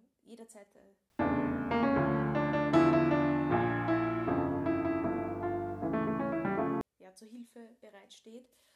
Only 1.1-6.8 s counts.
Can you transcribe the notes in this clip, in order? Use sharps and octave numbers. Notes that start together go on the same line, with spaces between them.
F1 E2 C#3 D4
A#3
C#4
D2 D3 F3
D4
D4
E2 D3 F3 E4
E4
D4
A#1 A#2 F3
E4
G1 F2 C#3 F3
E4
E4
G1 G2 F3 E4
F4
D2 C#3 E3
A3
A3
C#4
E4
G3
C#3 F3 A3